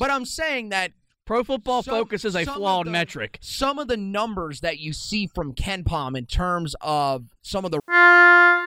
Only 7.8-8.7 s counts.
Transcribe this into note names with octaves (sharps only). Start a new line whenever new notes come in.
F4